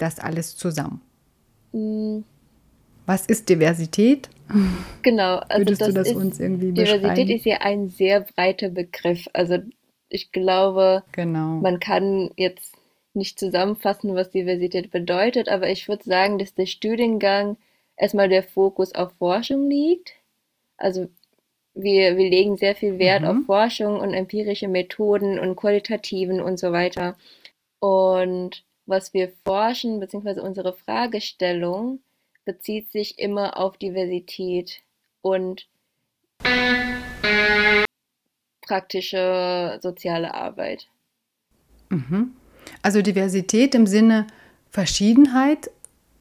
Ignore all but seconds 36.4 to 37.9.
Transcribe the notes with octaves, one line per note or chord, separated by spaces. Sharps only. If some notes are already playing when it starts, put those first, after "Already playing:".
B3
G#3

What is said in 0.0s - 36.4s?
das alles zusammen? Mhm. Was ist Diversität? Genau, also Würdest das du das ist, uns irgendwie Diversität ist ja ein sehr breiter Begriff. Also ich glaube, genau. man kann jetzt nicht zusammenfassen, was Diversität bedeutet, aber ich würde sagen, dass der Studiengang erstmal der Fokus auf Forschung liegt. Also wir, wir legen sehr viel Wert mhm. auf Forschung und empirische Methoden und qualitativen und so weiter. Und was wir forschen, beziehungsweise unsere Fragestellung, bezieht sich immer auf Diversität und